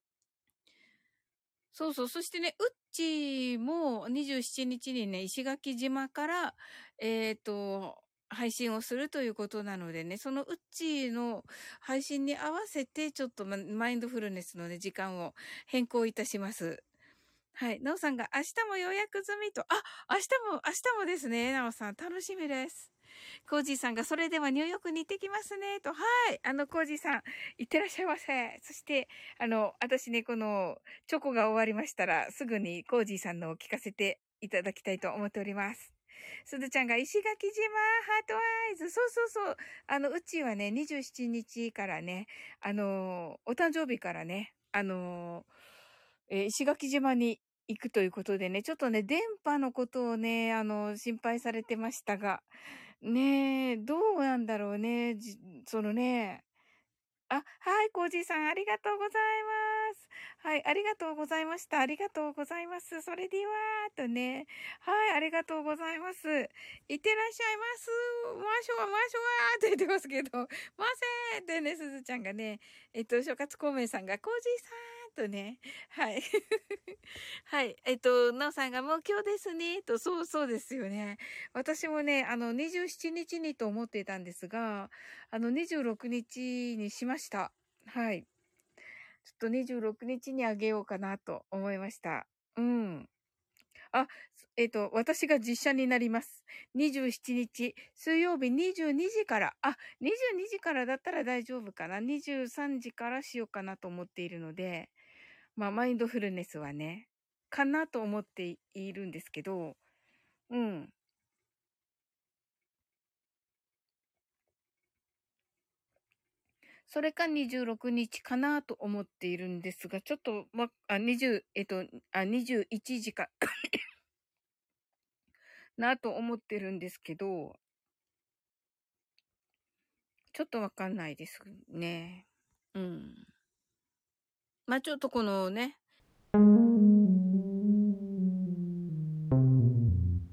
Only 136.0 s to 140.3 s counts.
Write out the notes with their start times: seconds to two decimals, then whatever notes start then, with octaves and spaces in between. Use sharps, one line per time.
136.34 G#3
136.56 A#3
136.77 G#3
137.05 F#3
137.33 G3
137.62 G#3
137.90 G3
138.18 F#3
138.46 F3
138.89 D#3
139.32 C3
139.60 A#2
139.67 B2
139.75 A#2
139.88 F2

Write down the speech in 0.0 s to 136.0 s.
そうそう。そしてね、うっちも27日にね、石垣島から、えっ、ー、と、配信をするということなのでね、そのうっちの配信に合わせて、ちょっとマインドフルネスのね、時間を変更いたします。はい。なおさんが明日も予約済みと、あ、明日も、明日もですね、なおさん、楽しみです。コージーさんが、それではニューヨークに行ってきますね、と。はい。あの、コージーさん、行ってらっしゃいませ。そして、あの、私ね、この、チョコが終わりましたら、すぐにコージーさんのを聞かせていただきたいと思っております。すずちゃんが石垣島、ハートアイズ。そうそうそう。あの、うちはね、27日からね、あの、お誕生日からね、あの、えー、石垣島に行くということでね、ちょっとね、電波のことをね、あの、心配されてましたが、ねえ、どうなんだろうね、そのね、あ、はい、コージーさん、ありがとうございます。はい、ありがとうございました。ありがとうございます。それでは、とね。はい、ありがとうございます。いってらっしゃいます。マシュワ、マシュワって言ってますけど、ませーってね、すずちゃんがね、えっと、諸葛孔明さんが、コージーさんとね、はい。はい、えっと、なおさんが、もう今日ですね、と、そうそうですよね。私もね、あの、27日にと思っていたんですが、あの、26日にしました。はい。ちょっと26日にあげようかなと思いました。うん。あ、えっ、と、私が実写になります。27日、水曜日22時から、あ、22時からだったら大丈夫かな。23時からしようかなと思っているので、まあ、マインドフルネスはね、かなと思っているんですけど、うん。それか26日かなと思っているんですが、ちょっと、ま、あ、20、えっと、あ、21時か なと思ってるんですけど、ちょっとわかんないですね。うん。まあ、ちょっとこのね、